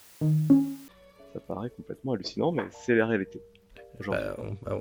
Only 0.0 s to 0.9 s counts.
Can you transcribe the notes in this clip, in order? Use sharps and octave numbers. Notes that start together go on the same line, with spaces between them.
D#3
C#4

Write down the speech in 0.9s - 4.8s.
ça paraît complètement hallucinant, mais c'est la réalité. Bah,